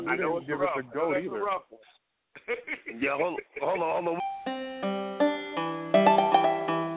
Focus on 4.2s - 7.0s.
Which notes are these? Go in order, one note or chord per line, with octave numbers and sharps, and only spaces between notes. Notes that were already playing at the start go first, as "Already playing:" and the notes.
Already playing: G5
C4
G3
D4
E3
G3 E5
A5
G5
E3 G5
E5
E3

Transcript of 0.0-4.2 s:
You I know didn't give rough. us a goat either. a rough one. Yeah, hold, hold on, hold on.